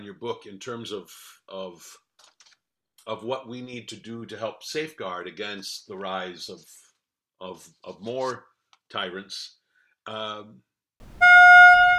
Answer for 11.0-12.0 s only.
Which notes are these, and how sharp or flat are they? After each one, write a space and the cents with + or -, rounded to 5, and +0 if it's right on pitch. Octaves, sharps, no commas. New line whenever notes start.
F5 +45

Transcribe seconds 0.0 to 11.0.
your book in terms of of of what we need to do to help safeguard against the rise of of of more tyrants um,